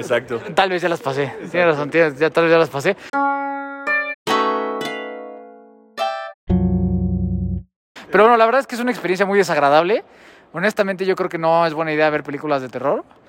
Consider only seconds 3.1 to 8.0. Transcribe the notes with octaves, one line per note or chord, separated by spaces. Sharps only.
C#4
D5
A3 C#4 D#4 F#4 B4 E5
B4 F5
D5 E5 G5
C2 F#2 F3 F#3